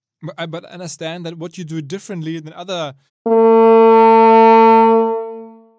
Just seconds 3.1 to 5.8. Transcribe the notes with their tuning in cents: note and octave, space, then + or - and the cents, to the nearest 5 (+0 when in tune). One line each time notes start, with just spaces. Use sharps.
A3 +45